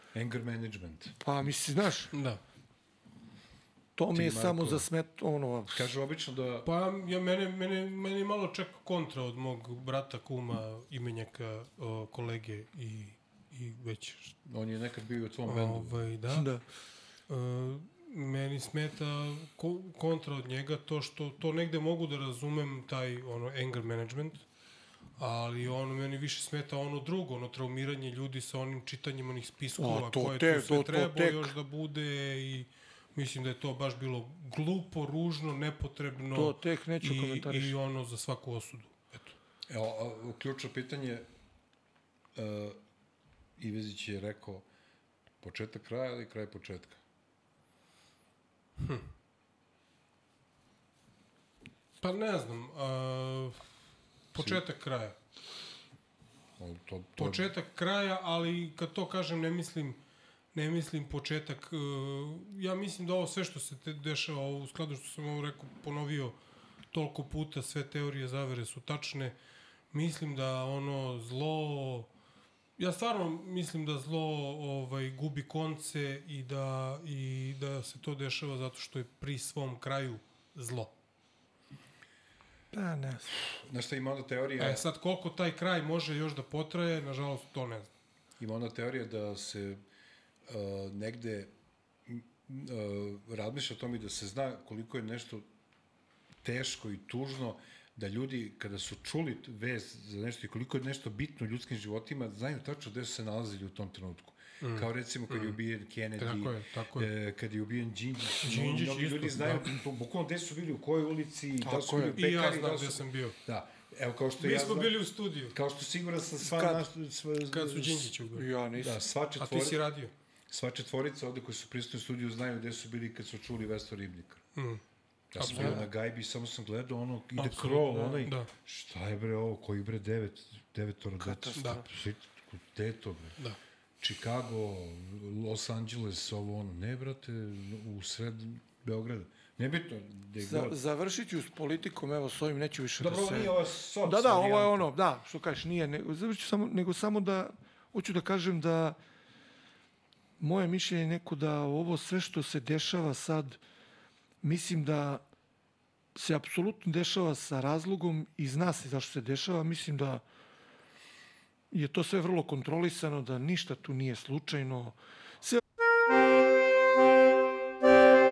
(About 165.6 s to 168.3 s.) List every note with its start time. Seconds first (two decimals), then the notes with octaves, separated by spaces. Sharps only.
165.80 A#4
166.09 C4 G4 C5
166.97 C4 G4
167.83 C4 G4 D5
168.13 C5